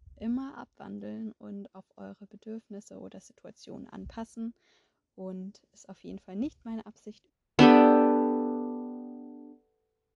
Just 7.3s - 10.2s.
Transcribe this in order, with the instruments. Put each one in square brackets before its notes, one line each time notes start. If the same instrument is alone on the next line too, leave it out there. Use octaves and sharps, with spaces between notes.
[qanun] B3 D4 G4 A4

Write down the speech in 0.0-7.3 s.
immer abwandeln und auf eure Bedürfnisse oder Situationen anpassen. Und ist auf jeden Fall nicht meine Absicht,